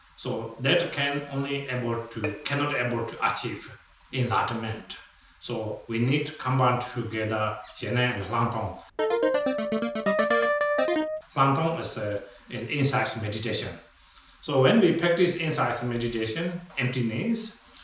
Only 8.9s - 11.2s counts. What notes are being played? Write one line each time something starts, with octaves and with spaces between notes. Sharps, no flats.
D#4 A4
F4 A#4
D#4 C5
D4 D5
C4
A3
A3
A#3
A3
G3 D#5
A3 D5
A#3 D5
D5
D5
C4 D#5
F4
D#4